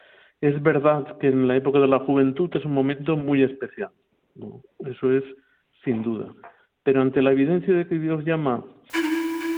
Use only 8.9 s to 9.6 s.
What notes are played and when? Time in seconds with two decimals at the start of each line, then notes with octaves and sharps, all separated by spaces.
8.94 E4
9.03 D#4
9.11 E4
9.40 E4